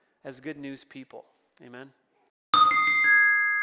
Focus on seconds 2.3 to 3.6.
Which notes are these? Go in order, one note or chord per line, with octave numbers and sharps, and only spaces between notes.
D#6
C7
C7
G#6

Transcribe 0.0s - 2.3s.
as good news people. Amen.